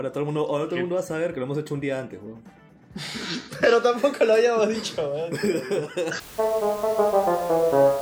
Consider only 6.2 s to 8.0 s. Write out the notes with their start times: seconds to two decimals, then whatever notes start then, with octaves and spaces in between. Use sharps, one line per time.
6.39 A3
6.61 G#3
6.83 A3
6.98 G#3
7.13 G3
7.27 F3
7.50 E3
7.72 C#3